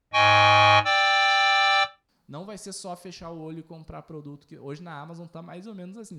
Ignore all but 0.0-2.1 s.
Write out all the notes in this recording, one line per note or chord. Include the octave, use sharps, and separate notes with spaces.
G#2 D#5 G5 G#5 C#6
D5 G5 D6 E6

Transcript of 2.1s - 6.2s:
Não vai ser só fechar o olho e comprar produto. que Hoje na Amazon tá mais ou menos assim.